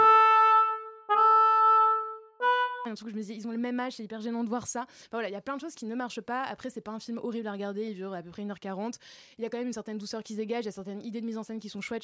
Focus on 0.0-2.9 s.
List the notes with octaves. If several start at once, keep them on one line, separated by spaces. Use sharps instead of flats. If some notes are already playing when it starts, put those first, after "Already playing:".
Already playing: A4
G#4
A4
B4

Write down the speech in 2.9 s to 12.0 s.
Et un truc où je me disais, ils ont le même âge, c'est hyper gênant de voir ça. Enfin, voilà, il y a plein de choses qui ne marchent pas. Après, c'est pas un film horrible à regarder, il dure à peu près 1h40. Il y a quand même une certaine douceur qui se dégage, il y a certaines idées de mise en scène qui sont chouettes.